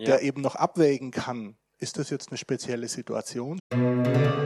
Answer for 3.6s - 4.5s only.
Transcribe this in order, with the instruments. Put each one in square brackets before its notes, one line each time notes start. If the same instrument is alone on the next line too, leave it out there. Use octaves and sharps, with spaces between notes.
[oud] B2
C#3
D3
C#3